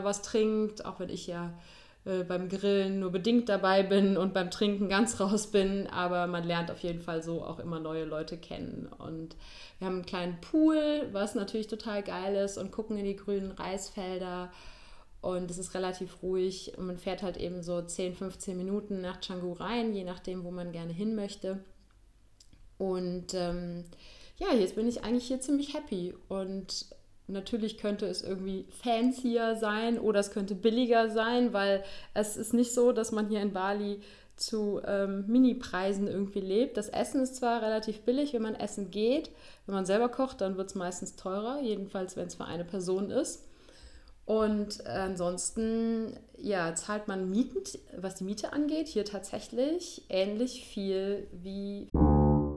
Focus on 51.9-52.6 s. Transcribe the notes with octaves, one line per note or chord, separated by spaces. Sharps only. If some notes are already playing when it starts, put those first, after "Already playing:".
D2